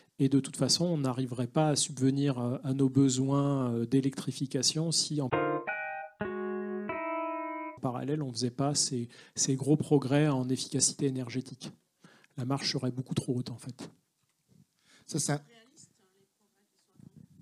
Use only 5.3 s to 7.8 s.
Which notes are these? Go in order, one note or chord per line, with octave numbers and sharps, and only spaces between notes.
D3 D#4 F4 A#4 C5
D#5 G5 G#5 F#6
G#3 F#4
D#4 E4